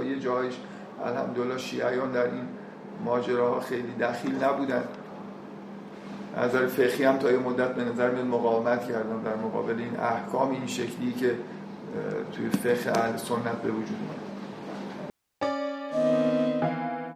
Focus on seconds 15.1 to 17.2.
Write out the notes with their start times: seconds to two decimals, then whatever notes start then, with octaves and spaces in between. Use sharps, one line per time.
15.41 C#4 D5
15.93 D#3 B3 C4 D#5
16.62 E3 F5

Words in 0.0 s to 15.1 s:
یه جایش الحمدلله شیعیان در این ماجراها خیلی دخیل نبودن. از نظر فقهی هم تا یه مدت به نظر میاد مقاومت کردن در مقابل این احکام این شکلی که توی فقه اهل سنت به وجود اومد.